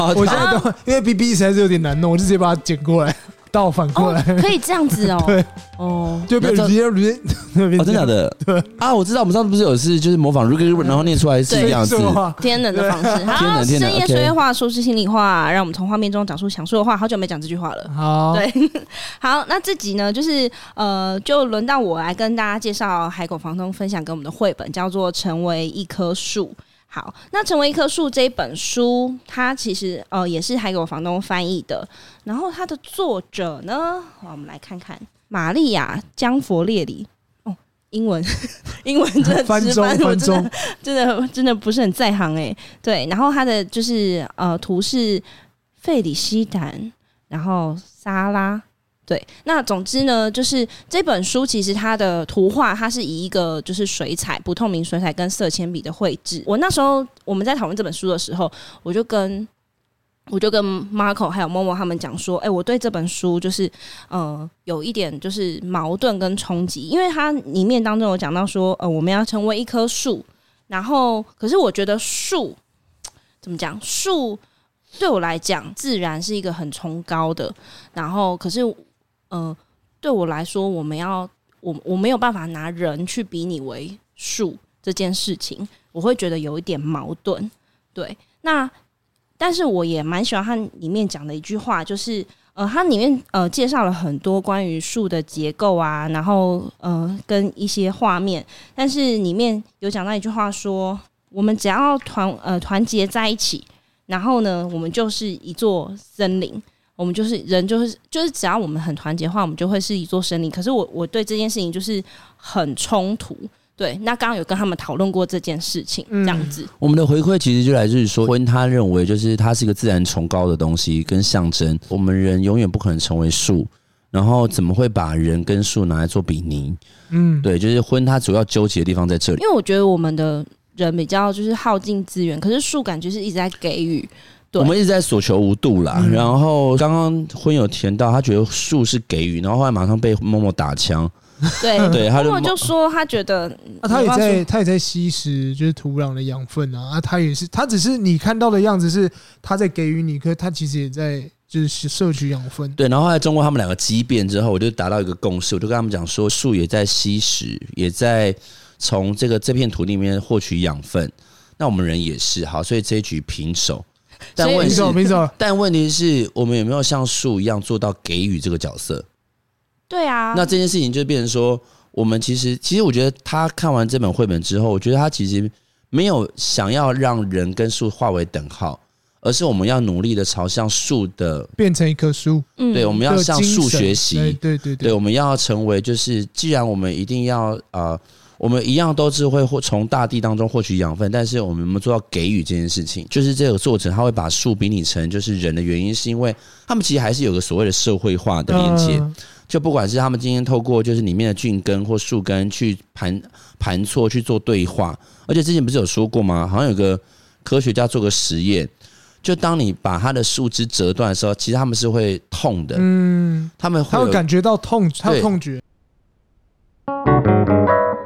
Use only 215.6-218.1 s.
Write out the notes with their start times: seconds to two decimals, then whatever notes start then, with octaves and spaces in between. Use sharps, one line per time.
216.88 C#4
217.06 C2 D3 F#4
217.25 G#2 F#3
217.47 G2 G#3
217.67 B4 C#5 D#5 E5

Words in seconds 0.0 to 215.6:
我现在都因为 BB 实在是有点难弄，我就直接把它剪过来。倒反过来、哦、可以这样子哦， 对，哦，就变成直接直接那边，哦，真的假的？对。啊，我知道，我们上次不是有次，就是模仿，然后念出来是这样子，天冷的方式，好，天天，深夜说说话，说出心里话，让我们从画面中讲出想说的话。好久没讲这句话了，好，对，好，那这集呢，就是呃，就轮到我来跟大家介绍海狗房东分享给我们的绘本，叫做《成为一棵树》。好，那成为一棵树这一本书，它其实呃也是还给我房东翻译的。然后它的作者呢，我们来看看，玛利亚·江佛列里。哦，英文，英文真的翻中翻中，真的真的不是很在行哎。对，然后它的就是呃图是费里西坦，然后莎拉。对，那总之呢，就是这本书其实它的图画，它是以一个就是水彩、不透明水彩跟色铅笔的绘制。我那时候我们在讨论这本书的时候，我就跟我就跟 Marco 还有默默他们讲说，哎，我对这本书就是 呃有一点就是矛盾跟冲击，因为它里面当中有讲到说，呃，我们要成为一棵树，然后可是我觉得树怎么讲，树对我来讲自然是一个很崇高的，然后可是。嗯、呃，对我来说，我们要我我没有办法拿人去比拟为树这件事情，我会觉得有一点矛盾。对，那但是我也蛮喜欢它里面讲的一句话，就是呃，它里面呃介绍了很多关于树的结构啊，然后呃跟一些画面，但是里面有讲到一句话说，我们只要团呃团结在一起，然后呢，我们就是一座森林。我们就是人，就是就是，只要我们很团结的话，我们就会是一座森林。可是我我对这件事情就是很冲突。对，那刚刚有跟他们讨论过这件事情，这样子。我们的回馈其实就来自于说，婚他认为就是它是一个自然崇高的东西跟象征。我们人永远不可能成为树，然后怎么会把人跟树拿来做比拟？嗯，对，就是婚它主要纠结的地方在这里。因为我觉得我们的人比较就是耗尽资源，可是树感觉是一直在给予。对我们一直在所求无度啦，然后刚刚婚友填到，他觉得树是给予，然后后来马上被默默打枪，对 对他就默默就说他觉得，啊，他也在他也在吸食就是土壤的养分啊，啊，他也是他只是你看到的样子是他在给予你，可是他其实也在就是摄取养分。对，然后后来经过他们两个激辩之后，我就达到一个共识，我就跟他们讲说，树也在吸食，也在从这个这片土地里面获取养分。那我们人也是好，所以这一局平手。但问题是，没错，但问题是我们有没有像树一样做到给予这个角色？对啊，那这件事情就变成说，我们其实，其实我觉得他看完这本绘本之后，我觉得他其实没有想要让人跟树划为等号，而是我们要努力的朝向树的变成一棵树。嗯，对，我们要向树学习。对对对，对，我们要成为就是，既然我们一定要呃。我们一样都是会获从大地当中获取养分，但是我们有没有做到给予这件事情？就是这个作者他会把树比拟成就是人的原因，是因为他们其实还是有个所谓的社会化的连接。就不管是他们今天透过就是里面的菌根或树根去盘盘错去做对话，而且之前不是有说过吗？好像有个科学家做个实验。就当你把它的树枝折断的时候，其实他们是会痛的。嗯，他们会他会感觉到痛，他有痛觉。